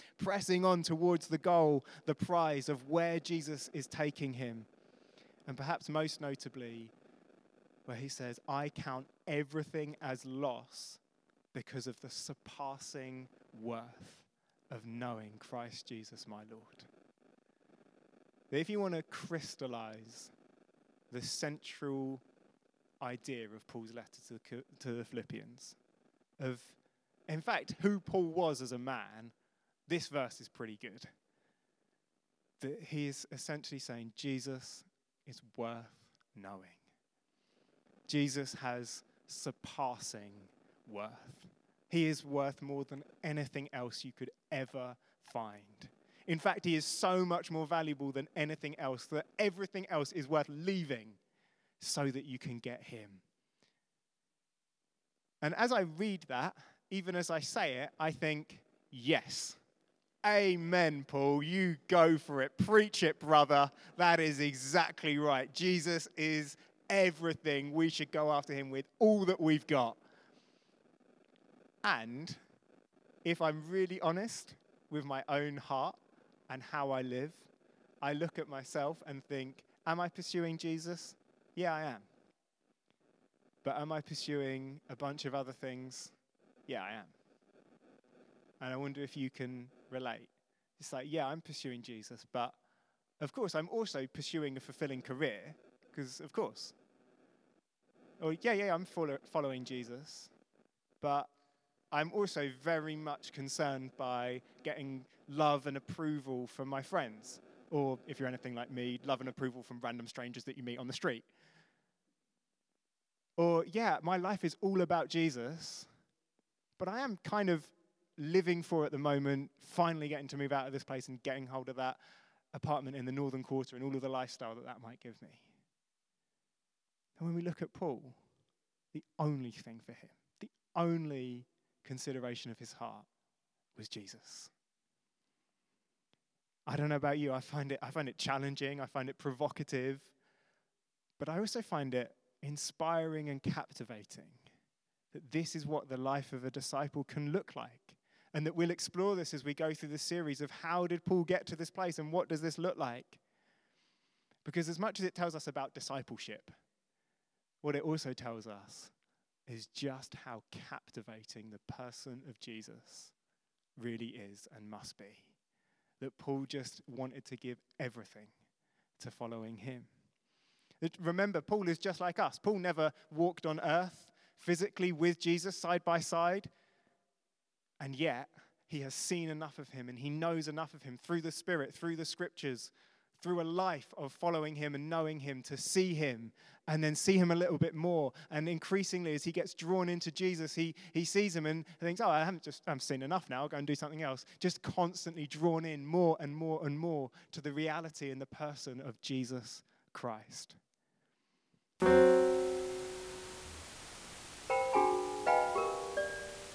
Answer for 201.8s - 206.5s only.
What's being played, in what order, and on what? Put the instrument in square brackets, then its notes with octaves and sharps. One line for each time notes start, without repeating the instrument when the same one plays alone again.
[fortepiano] F#3 C4
[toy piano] A#4 C5 G5 B5
D4 F#4 G#4 G5 G#5 B5
B4 D#5 F5 G5 G#5 B5
G4 A#4
D5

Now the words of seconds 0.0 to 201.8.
Pressing on towards the goal, the prize of where Jesus is taking him. And perhaps most notably, where he says, I count everything as loss because of the surpassing worth of knowing Christ Jesus, my Lord. if you want to crystallize the central idea of Paul's letter to the, to the Philippians. Of, in fact, who Paul was as a man, this verse is pretty good. That he is essentially saying Jesus is worth knowing. Jesus has surpassing worth. He is worth more than anything else you could ever find. In fact, he is so much more valuable than anything else that everything else is worth leaving so that you can get him. And as I read that, even as I say it, I think, yes. Amen, Paul. You go for it. Preach it, brother. That is exactly right. Jesus is everything. We should go after him with all that we've got. And if I'm really honest with my own heart, and how I live, I look at myself and think, Am I pursuing Jesus? Yeah, I am. But am I pursuing a bunch of other things? Yeah, I am. And I wonder if you can relate. It's like, yeah, I'm pursuing Jesus, but of course, I'm also pursuing a fulfilling career, because of course. Or, yeah, yeah, I'm follow- following Jesus, but I'm also very much concerned by getting love and approval from my friends. Or if you're anything like me, love and approval from random strangers that you meet on the street. Or, yeah, my life is all about Jesus, but I am kind of living for at the moment, finally getting to move out of this place and getting hold of that apartment in the northern quarter and all of the lifestyle that that might give me. And when we look at Paul, the only thing for him, the only consideration of his heart was Jesus. I don't know about you, I find it, I find it challenging, I find it provocative, but I also find it inspiring and captivating that this is what the life of a disciple can look like. And that we'll explore this as we go through the series of how did Paul get to this place and what does this look like? Because as much as it tells us about discipleship, what it also tells us is just how captivating the person of Jesus really is and must be. That Paul just wanted to give everything to following him. Remember, Paul is just like us. Paul never walked on earth physically with Jesus side by side, and yet he has seen enough of him and he knows enough of him through the Spirit, through the scriptures, through a life of following him and knowing him to see him and then see him a little bit more. And increasingly, as he gets drawn into Jesus, he, he sees him and thinks, Oh, I haven't just I've seen enough now, I'll go and do something else. Just constantly drawn in more and more and more to the reality and the person of Jesus Christ.